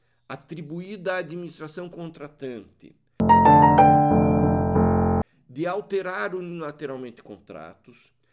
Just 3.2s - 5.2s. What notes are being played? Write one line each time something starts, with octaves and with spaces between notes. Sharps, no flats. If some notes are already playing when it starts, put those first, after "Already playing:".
Already playing: F1
A#5
D3 A5
A#5
D3 G5
F1
F1
F1